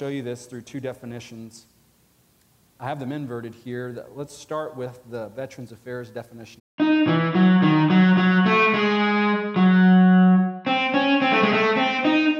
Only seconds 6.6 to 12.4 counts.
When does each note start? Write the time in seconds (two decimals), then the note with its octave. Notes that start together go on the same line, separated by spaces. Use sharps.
6.80 D#4
7.07 E3
7.35 F#3
7.62 D#3
7.90 F#3
8.17 F#3
8.46 A3
8.74 G#3
9.56 F#3
10.67 C4
10.94 C#4
11.22 C4
11.32 A3
11.43 G#3
11.53 A3
11.77 C4
12.05 D#4